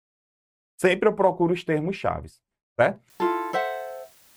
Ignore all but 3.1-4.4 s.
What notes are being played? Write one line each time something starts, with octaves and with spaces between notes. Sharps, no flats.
E4 F4 A4
A4 C5 E5 F#5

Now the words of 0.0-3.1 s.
Sempre eu procuro os termos chaves. Né?